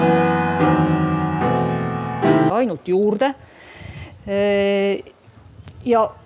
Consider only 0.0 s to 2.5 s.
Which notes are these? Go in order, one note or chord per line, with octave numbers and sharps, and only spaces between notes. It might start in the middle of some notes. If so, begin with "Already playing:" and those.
Already playing: F#1 F#2 E3 B3
F#1 E2 D#3 F#3 C4
E2 B2 A3 C4 F#4
C3 D#3 A3 E4 G4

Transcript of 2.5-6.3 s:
ainult juurde. ja